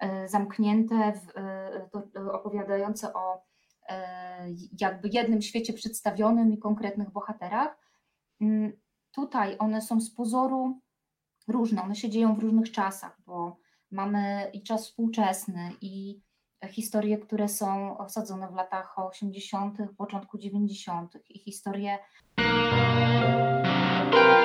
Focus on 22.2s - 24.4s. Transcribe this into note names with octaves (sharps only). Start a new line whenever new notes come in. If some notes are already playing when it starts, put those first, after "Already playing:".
B1 A#3 F#6
G2 B2
C3 F5
F#3 D4
A#4 B4 F5 G5 C6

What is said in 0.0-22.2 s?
zamknięte, opowiadające o jakby jednym świecie przedstawionym i konkretnych bohaterach. Mm, tutaj one są z pozoru różne, one się dzieją w różnych czasach, bo mamy i czas współczesny, i historie, które są osadzone w latach 80., początku 90., i historie